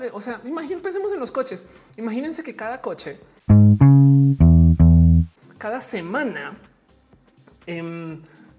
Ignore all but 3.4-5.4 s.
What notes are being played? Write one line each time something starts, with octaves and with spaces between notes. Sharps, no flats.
G#2
C#3
E2
E2